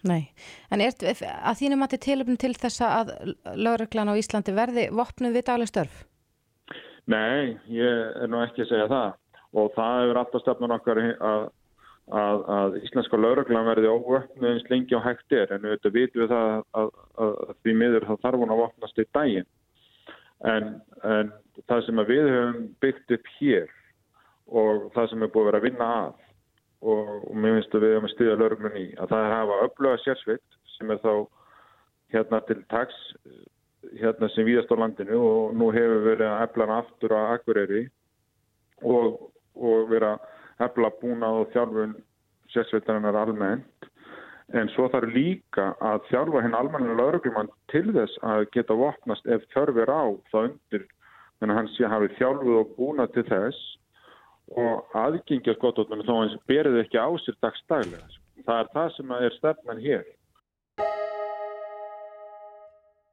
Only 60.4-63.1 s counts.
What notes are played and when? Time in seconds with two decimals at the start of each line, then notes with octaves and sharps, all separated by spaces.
60.78 G#4 D#5 E5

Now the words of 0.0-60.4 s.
Nei, en er að þínum að til tilöfnum til þessa að lauruglan á Íslandi verði vopnuð við dagleg störf? Nei, ég er nú ekki að segja það og það hefur alltaf stefnun okkar að, að, að íslenska lauruglan verði óvöfnu eins lengi á hægt er en við veitum við það að, að því miður það þarf hún að vopnast í daginn en, en það sem við höfum byggt upp hér og það sem er búið að vera að vinna að og, og mér finnst að við höfum að styðja lauruglun í að það er að hafa öfluga sérsvitt sem er þá hérna til tags hérna sem víðast á landinu og nú hefur verið að efla hann aftur á Akureyri og, og verið að efla búnað og þjálfun sérsveitarinnar almennt. En svo þarf líka að þjálfa henn almenna lauruglumann til þess að geta vopnast ef þörfir á það undir þannig að hann sé að hafi þjálfuð og búnað til þess og aðgengja skototnum þó hans berið ekki á sér dagstælega það er það sem er stefnan hér.